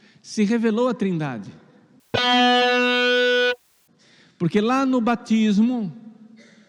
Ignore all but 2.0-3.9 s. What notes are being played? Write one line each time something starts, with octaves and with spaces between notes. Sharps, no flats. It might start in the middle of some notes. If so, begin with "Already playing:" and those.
B4 F#5